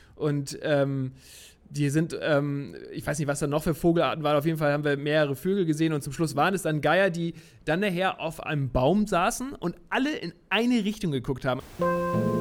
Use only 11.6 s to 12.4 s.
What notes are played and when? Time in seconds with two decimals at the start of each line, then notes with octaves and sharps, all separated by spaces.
11.79 F3 C5
12.13 A#2 E3 G#3 A3